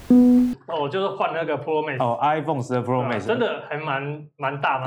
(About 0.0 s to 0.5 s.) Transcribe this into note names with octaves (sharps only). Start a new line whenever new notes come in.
B3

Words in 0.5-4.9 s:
哦，就是换那个 Pro Max。哦，iPhone 十的 Pro Max，真的还蛮蛮大的。